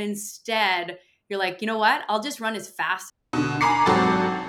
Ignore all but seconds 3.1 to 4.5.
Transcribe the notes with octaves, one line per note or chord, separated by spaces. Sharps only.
B2 D3
G#5 A#5 B5 D6 C7
G#1 F#3 C4 F#4 A4 A6